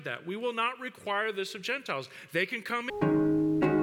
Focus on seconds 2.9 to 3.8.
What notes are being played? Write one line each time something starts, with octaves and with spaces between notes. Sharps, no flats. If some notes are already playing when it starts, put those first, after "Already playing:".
Already playing: G#4
G#2 D#3 G#3 C#4
D#3 G#3 C#4 F#4